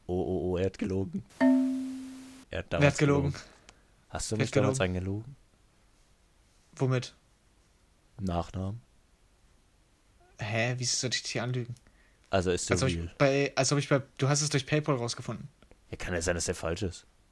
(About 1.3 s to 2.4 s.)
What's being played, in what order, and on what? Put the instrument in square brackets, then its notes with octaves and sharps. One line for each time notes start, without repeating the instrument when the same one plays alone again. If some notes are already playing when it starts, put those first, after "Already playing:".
[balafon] C4 D5 E5